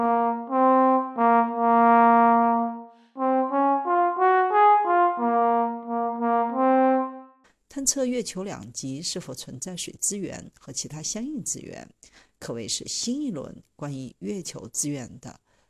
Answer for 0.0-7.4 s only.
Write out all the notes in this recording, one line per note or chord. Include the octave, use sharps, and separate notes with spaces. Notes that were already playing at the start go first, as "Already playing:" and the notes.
Already playing: A#3
C4
A#3
A#3
C4
C#4
F4
F#4
G#4
F4
A#3
A#3
A#3
C4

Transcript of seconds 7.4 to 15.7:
探测月球两极是否存在水资源和其他相应资源，可谓是新一轮关于月球资源的